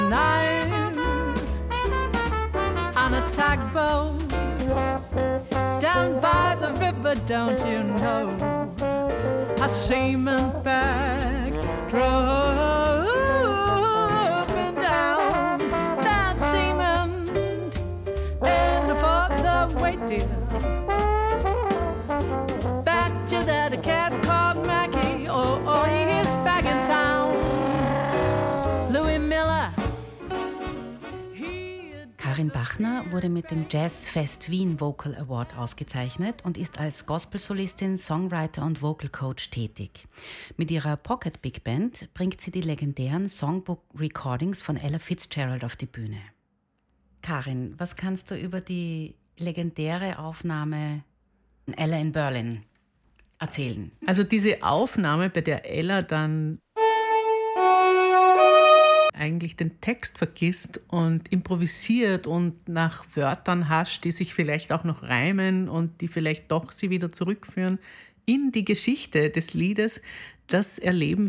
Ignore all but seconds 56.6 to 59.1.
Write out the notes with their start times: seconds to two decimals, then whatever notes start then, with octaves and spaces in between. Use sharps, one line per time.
56.78 A4
57.57 F#4
58.38 D#5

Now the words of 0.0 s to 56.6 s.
knife on a tugboat down by the river, don't you know? A back drove and down. That seaman is for the dear. Karin Bachner wurde mit dem Jazz Fest Wien Vocal Award ausgezeichnet und ist als Gospelsolistin, Songwriter und Vocal Coach tätig. Mit ihrer Pocket Big Band bringt sie die legendären Songbook Recordings von Ella Fitzgerald auf die Bühne. Karin, was kannst du über die legendäre Aufnahme Ella in Berlin erzählen. Also diese Aufnahme, bei der Ella dann